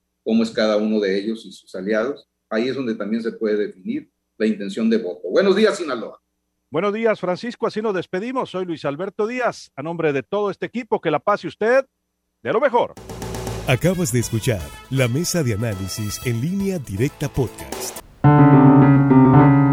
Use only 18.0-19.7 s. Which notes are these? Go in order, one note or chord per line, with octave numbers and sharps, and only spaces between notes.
D3
C#3
C3
C#3
C#3
C#3
C3
C3
D3
C#3